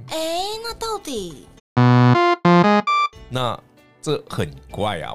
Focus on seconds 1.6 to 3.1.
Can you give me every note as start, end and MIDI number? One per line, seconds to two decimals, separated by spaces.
1.77 2.13 47
2.15 2.34 65
2.45 2.62 53
2.64 2.80 56
2.87 3.06 86